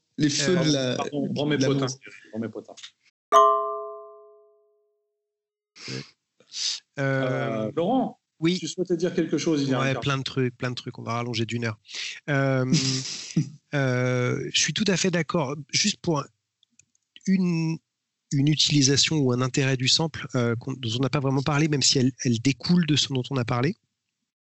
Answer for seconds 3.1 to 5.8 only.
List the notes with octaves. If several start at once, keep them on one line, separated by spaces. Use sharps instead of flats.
G#4 E5 C6 D6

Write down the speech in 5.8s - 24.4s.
Euh, euh, Laurent, oui. tu souhaitais dire quelque chose il y a plein de trucs, plein de trucs. On va rallonger d'une heure. Euh, je suis tout à fait d'accord. Juste pour une, une utilisation ou un intérêt du sample dont on n'a pas vraiment parlé, même si elle, elle, découle de ce dont on a parlé.